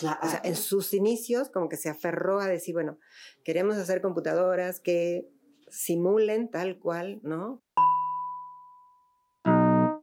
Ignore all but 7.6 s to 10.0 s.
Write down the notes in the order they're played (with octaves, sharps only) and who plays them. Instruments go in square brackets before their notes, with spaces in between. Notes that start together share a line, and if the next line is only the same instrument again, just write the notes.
[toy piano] B5
[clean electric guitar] B1 [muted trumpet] D#4